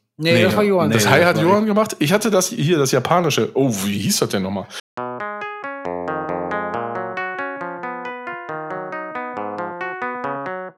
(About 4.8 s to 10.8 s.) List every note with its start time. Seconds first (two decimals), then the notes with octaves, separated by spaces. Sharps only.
4.97 B2
5.20 G#3
5.41 G#4
5.64 C#4
5.85 F2
6.08 D#3
6.29 F2
6.51 G#3
6.74 A#2
6.95 F#3
7.17 F#4
7.39 C#4
7.61 F3
7.83 B3
8.05 B4
8.27 F4
8.49 D#3
8.70 F#3
8.92 D#4
9.15 B3
9.37 G#2
9.58 F3
9.81 F#4
10.02 B3
10.24 C#3
10.46 F#3